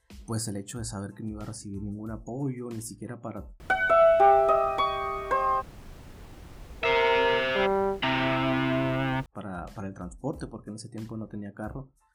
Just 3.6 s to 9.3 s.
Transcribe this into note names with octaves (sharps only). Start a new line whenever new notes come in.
F#5
E5
G4
D#5
C#6
C5
A#4 C5 E5
G3
C3 E4